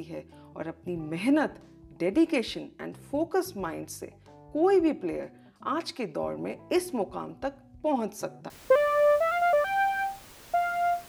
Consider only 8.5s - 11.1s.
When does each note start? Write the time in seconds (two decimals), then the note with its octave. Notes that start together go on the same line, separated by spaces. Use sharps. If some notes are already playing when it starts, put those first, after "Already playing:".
8.70 C5
8.75 D5
9.20 E5
9.31 F5
9.42 F5
9.53 D5
9.64 G5
10.54 F5